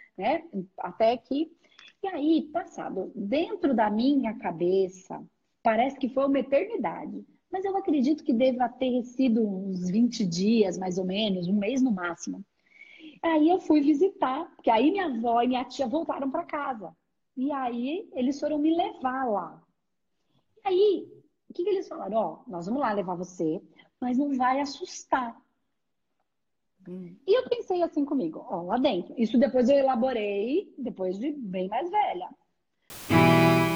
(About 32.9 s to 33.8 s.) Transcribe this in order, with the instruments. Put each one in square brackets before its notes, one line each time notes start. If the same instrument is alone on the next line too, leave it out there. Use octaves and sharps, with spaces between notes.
[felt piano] B1 B2 [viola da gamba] E3 G3 E4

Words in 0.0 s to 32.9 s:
né? Até que. E aí, passado, dentro da minha cabeça, parece que foi uma eternidade. Mas eu acredito que deva ter sido uns 20 dias, mais ou menos, um mês no máximo. Aí eu fui visitar, porque aí minha avó e minha tia voltaram para casa. E aí eles foram me levar lá. E aí, o que, que eles falaram? Ó, nós vamos lá levar você, mas não vai assustar. Hum. E eu pensei assim comigo, ó, lá dentro. Isso depois eu elaborei, depois de bem mais velha.